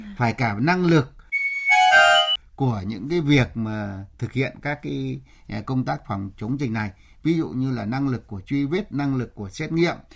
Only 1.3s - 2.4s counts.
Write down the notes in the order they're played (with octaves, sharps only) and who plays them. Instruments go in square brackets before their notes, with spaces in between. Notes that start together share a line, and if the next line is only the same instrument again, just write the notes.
[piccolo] C#7
[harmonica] F#5 G#5
[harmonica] D#5 F5 G5 [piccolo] G6
[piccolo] F#7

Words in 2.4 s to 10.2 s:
của những cái việc mà thực hiện các cái à, công tác phòng chống dịch này. Ví dụ như là năng lực của truy vết năng lực của xét nghiệm